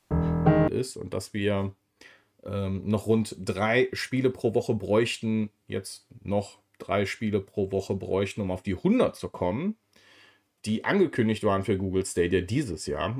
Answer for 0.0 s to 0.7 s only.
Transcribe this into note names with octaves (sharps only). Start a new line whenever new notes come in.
E1
D#3 G#3